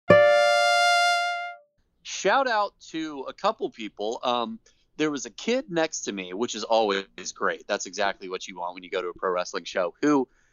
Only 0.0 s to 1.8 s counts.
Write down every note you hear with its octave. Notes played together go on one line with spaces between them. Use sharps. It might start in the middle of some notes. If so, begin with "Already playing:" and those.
D5 F5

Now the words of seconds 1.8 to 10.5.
Shout out to a couple people. Um, there was a kid next to me, which is always great. That's exactly what you want when you go to a pro wrestling show, who